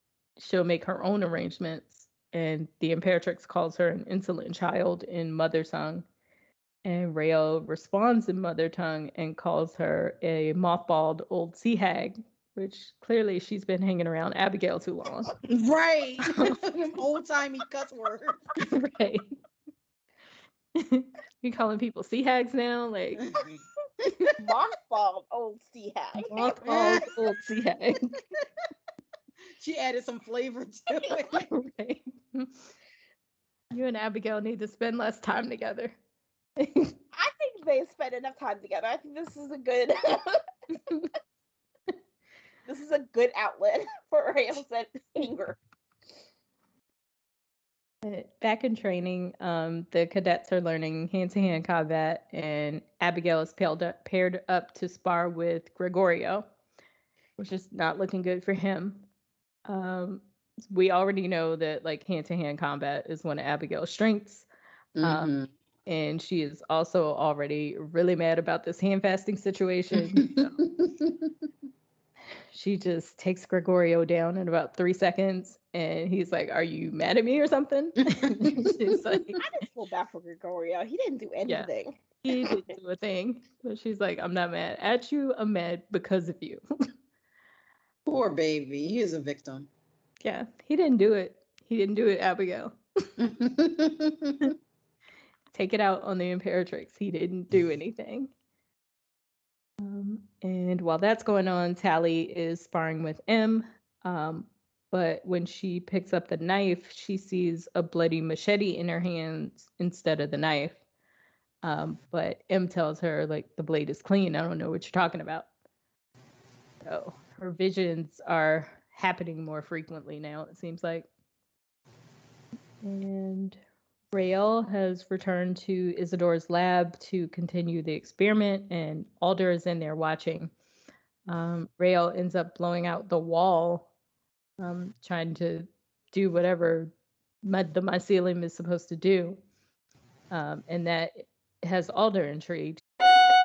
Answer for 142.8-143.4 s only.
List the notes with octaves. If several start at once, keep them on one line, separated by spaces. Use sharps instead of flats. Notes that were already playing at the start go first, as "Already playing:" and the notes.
F#5